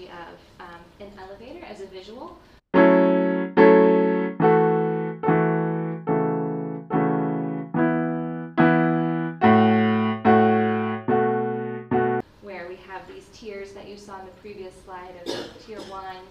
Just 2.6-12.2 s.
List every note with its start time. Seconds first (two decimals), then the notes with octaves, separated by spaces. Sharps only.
2.74 F#3 A3 C#4 E4 A4
3.57 F#3 A3 C#4 E4 A4
4.40 E3 A3 F#4 A4
5.23 E3 A3 F#4 A4
6.07 C#3 E3 A3 F#4 A4
6.90 C#3 E3 A3 F#4 A4
7.74 E3 B3 E4
8.58 E3 B3 E4
9.41 A2 A3 F#4
10.25 A2 A3 F#4
11.08 B2 A3 F#4
11.91 B2 A3 F#4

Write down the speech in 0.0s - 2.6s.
of um, an elevator as a visual,